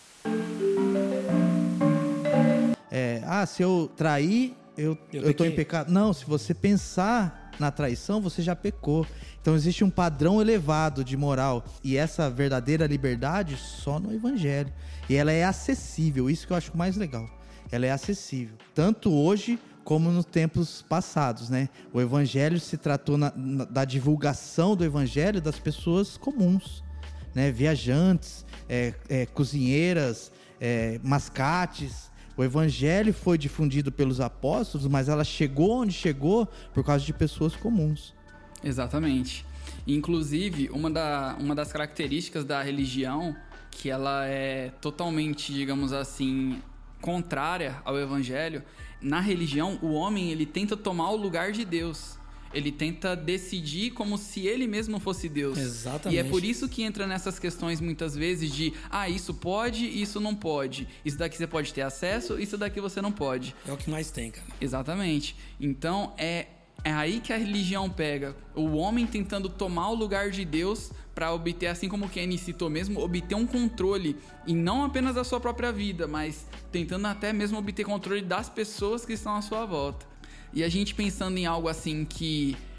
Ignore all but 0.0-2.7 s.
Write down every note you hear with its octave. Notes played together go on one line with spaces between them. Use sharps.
F3 A3 D4 A4
A4
G4
G3 C4
D5
C5
F3 A#3 D4
D#3 A3 D4
D5
D#3 A#3 D4 C5
D5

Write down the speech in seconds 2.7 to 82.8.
é, ah, se eu trair, eu, eu, eu tô em pecado. Não, se você pensar na traição, você já pecou. Então existe um padrão elevado de moral. E essa verdadeira liberdade só no Evangelho. E ela é acessível, isso que eu acho mais legal. Ela é acessível. Tanto hoje como nos tempos passados, né? O evangelho se tratou na, na, da divulgação do evangelho das pessoas comuns, né? Viajantes, é, é, cozinheiras, é, mascates. O evangelho foi difundido pelos apóstolos, mas ela chegou onde chegou por causa de pessoas comuns. Exatamente. Inclusive, uma, da, uma das características da religião que ela é totalmente, digamos assim, contrária ao evangelho, na religião, o homem ele tenta tomar o lugar de Deus. Ele tenta decidir como se ele mesmo fosse Deus. Exatamente. E é por isso que entra nessas questões muitas vezes de ah, isso pode, isso não pode. Isso daqui você pode ter acesso, isso daqui você não pode. É o que mais tem, cara. Exatamente. Então é é aí que a religião pega o homem tentando tomar o lugar de Deus para obter, assim como o Kenny citou mesmo, obter um controle e não apenas da sua própria vida, mas tentando até mesmo obter controle das pessoas que estão à sua volta. E a gente pensando em algo assim que